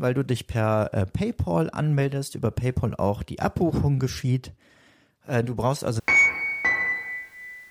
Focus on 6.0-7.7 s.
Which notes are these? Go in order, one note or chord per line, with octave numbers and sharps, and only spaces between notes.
C#7
B6